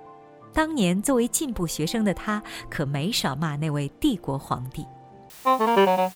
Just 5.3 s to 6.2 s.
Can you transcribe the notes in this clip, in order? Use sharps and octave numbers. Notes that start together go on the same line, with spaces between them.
C4
A3
A#3
G3
F#3
F#3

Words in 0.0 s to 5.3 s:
当年作为进步学生的他，可没少骂那位帝国皇帝。